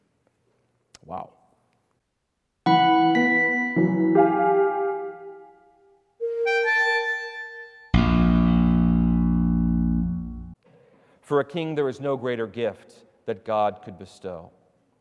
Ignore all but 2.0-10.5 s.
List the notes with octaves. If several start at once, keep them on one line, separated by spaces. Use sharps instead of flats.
E3 F#5 B5
B3 B6
E3 F#3
G4 F5 G#5
A#4
G5
A5
A#1 F2